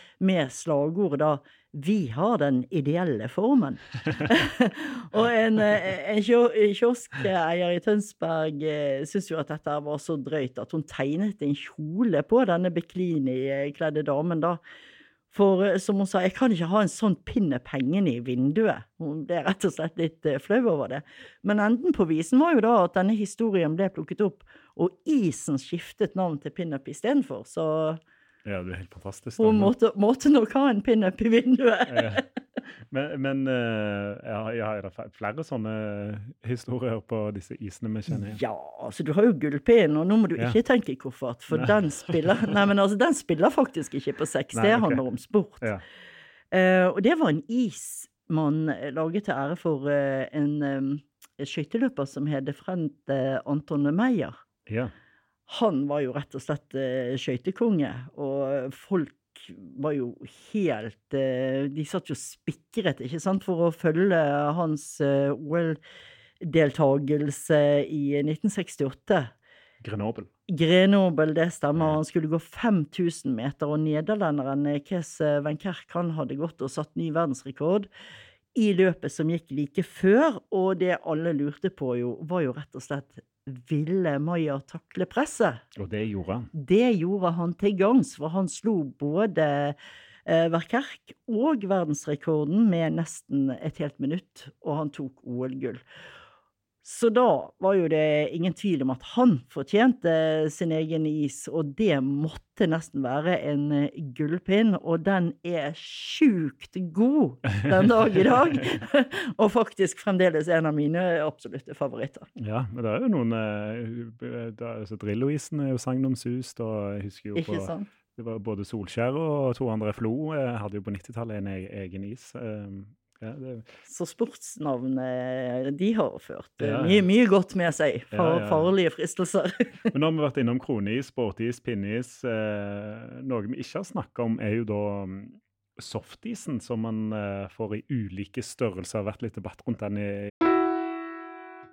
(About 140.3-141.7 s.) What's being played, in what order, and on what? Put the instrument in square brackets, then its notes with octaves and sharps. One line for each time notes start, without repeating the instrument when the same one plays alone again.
[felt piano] E4 F#4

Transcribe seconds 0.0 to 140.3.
med slagordet da 'Vi har den ideelle formen'. og en, eh, en kioskeier i Tønsberg eh, syntes jo at dette var så drøyt at hun tegnet en kjole på denne bikinikledde damen, da. For eh, som hun sa, jeg kan ikke ha en sånn pinnep hengende i vinduet. Hun ble rett og slett litt uh, flau over det. Men enden på visen var jo da at denne historien ble plukket opp, og isen skiftet navn til pinup istedenfor. Så ja, det er helt fantastisk. Hun måtte, måtte, nok ha en pinup i vinduet. ja. Men, men uh, ja, ja, er det flere sånne historier på disse isene vi kjenner igjen? Ja, altså du har jo gullpinnen, og nå må du ikke tenke i koffert, for den spiller Nei, men altså, den spiller faktisk ikke på sex. det handler om sport. Uh, og det var en is man laget til ære for uh, en um, skøyteløper som het Frent Anton Meyer. Ja han var jo rett og slett uh, skøytekonge, og folk var jo helt eh, De satt jo spikret, ikke sant, for å følge hans eh, OL-deltagelse i 1968. Grenoble. Grenoble, det stemmer. Han skulle gå 5000 meter, og nederlenderen Kes Wenkerk han hadde gått og satt ny verdensrekord i løpet som gikk like før, og det alle lurte på jo, var jo rett og slett ville Maya takle presset? Og det gjorde han. Det gjorde han til gangs, for han slo både eh, Verkerk og verdensrekorden med nesten et helt minutt, og han tok OL-gull. Så da var jo det ingen tvil om at han fortjente sin egen is, og det måtte nesten være en eh, gullpinn, og den er sjukt god den dag i dag. og faktisk fremdeles en av mine absolutte favoritter. Ja, men det er jo noen uh, altså, Drillo-isen er jo sagnomsust, og jeg husker jo Ikke på sant? det var Både Solskjær og to andre Flo eh, hadde jo på 90-tallet en e- egen is. Ja, det, Så sportsnavnet de har ført eh, Ja, mye, mye godt med seg for Ja, farlige fristelser. Men nå har vi vært innom kronis, båtis, pinnis. Eh, noe vi ikke har snakka om, er jo da mm, softisen, som man eh, får i ulike størrelser. Det har vært litt debatt rundt den i,